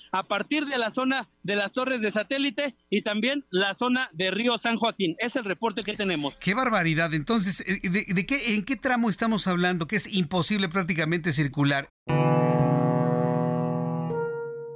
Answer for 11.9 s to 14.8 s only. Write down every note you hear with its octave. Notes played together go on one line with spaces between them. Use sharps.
B2 D3 E3
C#3
A#4